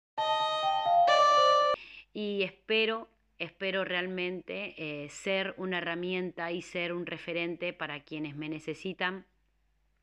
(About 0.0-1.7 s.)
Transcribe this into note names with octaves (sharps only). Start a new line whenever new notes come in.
D#5 A5
A5
G5
F5
D5 D#5
C5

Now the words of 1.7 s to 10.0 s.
y espero espero realmente eh, ser una herramienta y ser un referente para quienes me necesitan.